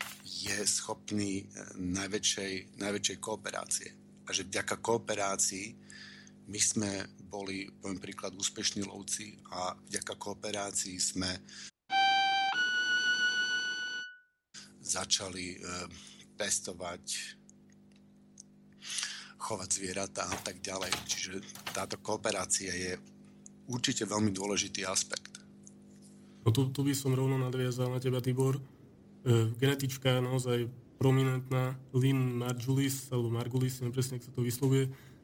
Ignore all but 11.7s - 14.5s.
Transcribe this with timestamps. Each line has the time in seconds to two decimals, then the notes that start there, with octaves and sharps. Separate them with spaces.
11.92 G5
12.55 F#6